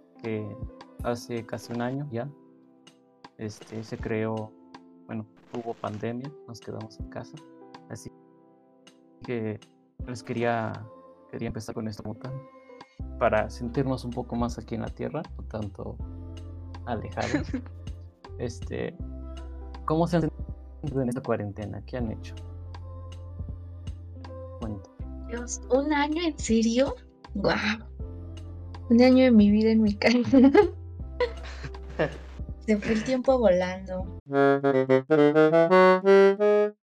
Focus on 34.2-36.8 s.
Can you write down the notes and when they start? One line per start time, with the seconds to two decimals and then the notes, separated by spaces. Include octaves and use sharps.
34.29 C#3
34.63 C#3
34.72 C3
34.89 C3
35.10 D#3
35.16 D3
35.34 D#3
35.51 E3
35.69 F#3
36.04 G3
36.39 G#3